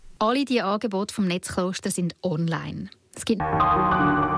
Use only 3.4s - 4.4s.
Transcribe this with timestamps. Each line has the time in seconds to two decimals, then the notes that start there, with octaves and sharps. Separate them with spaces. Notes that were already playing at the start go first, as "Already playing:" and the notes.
Already playing: D#2
3.52 D#2
3.60 C6 D#6
3.76 F#3
3.91 D6 F#6
3.99 D3
4.22 D6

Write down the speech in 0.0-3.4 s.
Alle die Angebote vom Netzkloster sind online. Es gibt